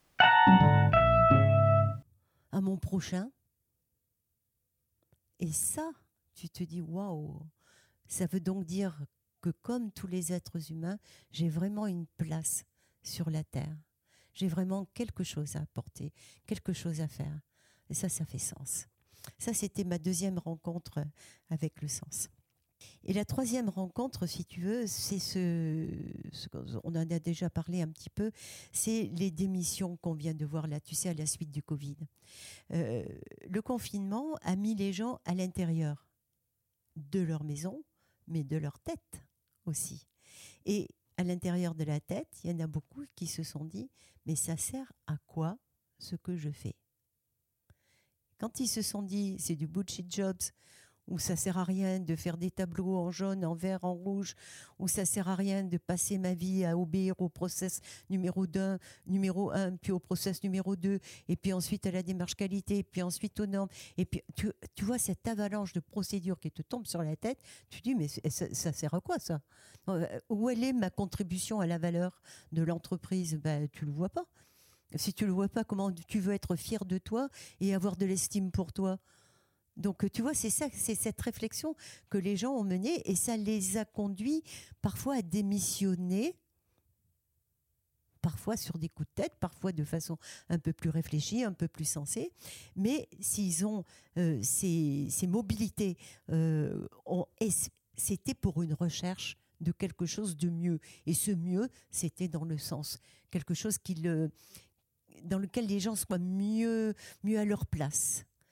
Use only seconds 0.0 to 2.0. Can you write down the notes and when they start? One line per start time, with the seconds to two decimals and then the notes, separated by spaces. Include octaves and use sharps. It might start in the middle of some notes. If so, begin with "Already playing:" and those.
0.20 F#5 A5 A#5
0.47 F#3 G3 C#4
0.60 G#2 D3
0.93 A#1 E5
1.30 G#2 C#3 C#4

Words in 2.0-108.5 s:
à mon prochain? Et ça, tu te dis, waouh, ça veut donc dire que comme tous les êtres humains, j'ai vraiment une place sur la Terre. J'ai vraiment quelque chose à apporter, quelque chose à faire. Et ça, ça fait sens. Ça, c'était ma deuxième rencontre avec le sens. Et la troisième rencontre, si tu veux, c'est ce, on en a déjà parlé un petit peu, c'est les démissions qu'on vient de voir là, tu sais, à la suite du Covid. Euh, le confinement a mis les gens à l'intérieur de leur maison, mais de leur tête aussi. Et à l'intérieur de la tête, il y en a beaucoup qui se sont dit, mais ça sert à quoi ce que je fais? Quand ils se sont dit, c'est du bullshit jobs, où ça sert à rien de faire des tableaux en jaune, en vert, en rouge, où ça sert à rien de passer ma vie à obéir au process numéro 1, numéro 1, puis au process numéro 2, et puis ensuite à la démarche qualité, puis ensuite aux normes. Et puis tu, vois cette avalanche de procédures qui te tombe sur la tête, tu dis mais ça, sert à quoi ça? Euh, Où est ma contribution à la valeur de l'entreprise? Ben, Tu le vois pas. Si tu le vois pas, comment tu veux être fier de toi et avoir de l'estime pour toi? Donc, tu vois, c'est ça, c'est cette réflexion que les gens ont menée et ça les a conduits parfois à démissionner parfois sur des coups de tête, parfois de façon un peu plus réfléchie, un peu plus sensée. Mais s'ils ont euh, ces, mobilités, euh, c'était pour une recherche de quelque chose de mieux. Et ce mieux, c'était dans le sens, quelque chose qui le, dans lequel les gens soient mieux, mieux à leur place.